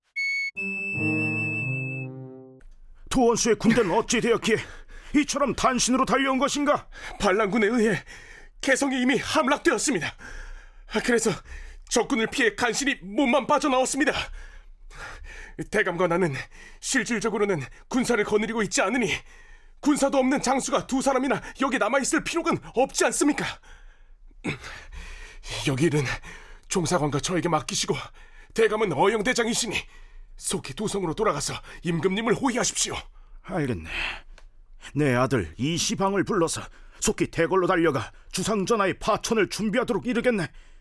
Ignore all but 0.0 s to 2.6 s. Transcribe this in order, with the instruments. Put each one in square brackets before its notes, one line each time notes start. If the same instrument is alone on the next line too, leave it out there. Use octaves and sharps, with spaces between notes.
[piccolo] C#7
[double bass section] G3 [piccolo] E7
[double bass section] A2 D#3
C3